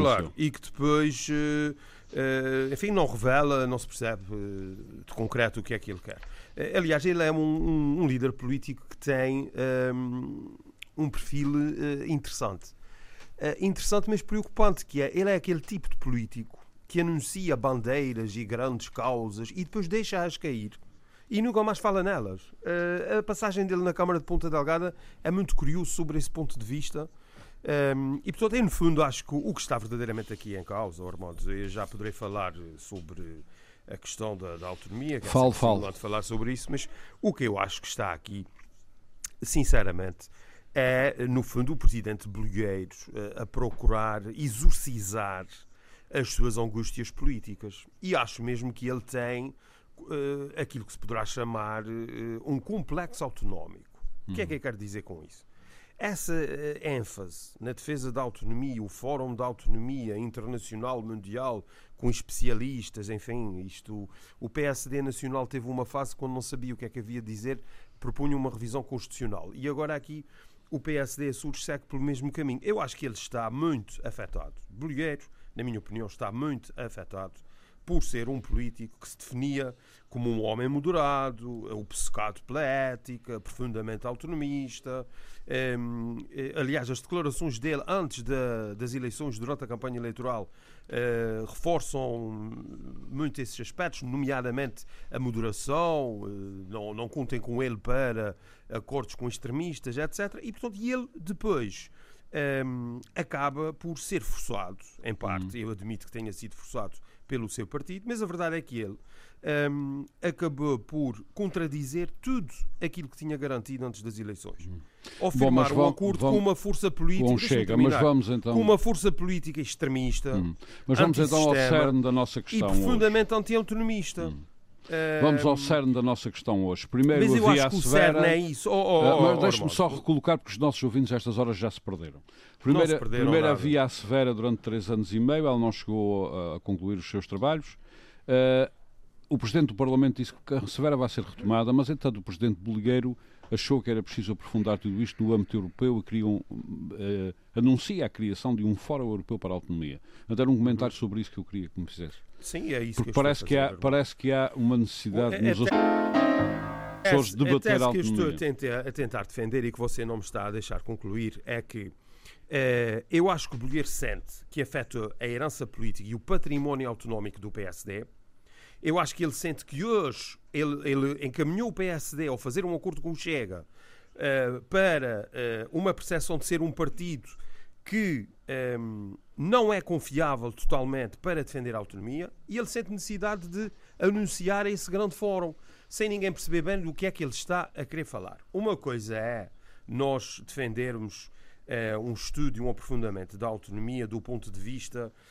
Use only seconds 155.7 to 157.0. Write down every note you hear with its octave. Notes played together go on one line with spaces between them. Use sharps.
A3 C4 D#4 F4 G#4 A4
C4 C#4 D#4 E5
G#1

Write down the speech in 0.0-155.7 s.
sim, claro, E que depois, uh, uh, enfim, não revela, não se percebe uh, de concreto o que é que ele quer. aliás, ele é um, um, um, líder político que tem um, um perfil interessante. interessante, mas preocupante, que é, ele é aquele tipo de político que anuncia bandeiras e grandes causas e depois deixa-as cair e nunca mais fala nelas. Uh, a passagem dele na Câmara de Ponta Delgada é muito curioso sobre esse ponto de vista. Um, ehm, e portanto, no fundo, acho que o que está verdadeiramente aqui em causa, Ormondes, eu já poderei falar sobre a questão da, da autonomia, que falo, é falo. de falar sobre isso, mas o que eu acho que está aqui, sinceramente, é, no fundo, o presidente Bolgueiros uh, a procurar exorcizar as suas angústias políticas. E acho mesmo que ele tem uh, aquilo que se poderá chamar uh, um complexo autonómico. O que é que eu quero dizer com isso? Essa uh, ênfase na defesa da autonomia, o Fórum da Autonomia Internacional Mundial, com especialistas, enfim, isto. O PSD Nacional teve uma fase quando não sabia o que é que havia de dizer, propunha uma revisão constitucional. E agora aqui o PSD surge segue pelo mesmo caminho. Eu acho que ele está muito afetado. Bolheiro, na minha opinião, está muito afetado por ser um político que se definia como um homem moderado, obcecado pela ética, profundamente autonomista. Um, eh, aliás, as declarações dele antes da, das eleições, durante a campanha eleitoral, uh, reforçam muito esses aspectos, nomeadamente a moderação, uh, não, não contem com ele para acordos com extremistas, etc. E, portanto, ele depois um, acaba por ser forçado, em parte, uhum. eu admito que tenha sido forçado pelo seu partido, mas a verdade é que ele um, acabou por contradizer tudo aquilo que tinha garantido antes das eleições. Uhum. Ou firmar um acordo vamos, com uma força política. chega, mas vamos então. Com uma força política extremista. Uhum. Mas vamos então ao cerne da nossa questão. E profundamente anti-autonomista. Uhum. Vamos ao cerne da nossa questão hoje. Primeiro, mas eu acho que o Severa... cerne é isso. Oh, oh, ah, oh, mas deixe-me só recolocar, porque os nossos ouvintes a estas horas já se perderam. Primeiro, se perderam primeiro havia a Severa durante três anos e meio, ela não chegou a, concluir os seus trabalhos. Uh, o Presidente do Parlamento disse que a Severa vai ser retomada, mas entanto o Presidente Boligueiro achou que era preciso aprofundar tudo isto no âmbito europeu e criou, uh, anuncia a criação de um Fórum Europeu para a Autonomia. Então era um comentário sobre isso que eu queria que me fizesse. Sim, é isso Porque que parece, que há, parece que há uma necessidade nos tese,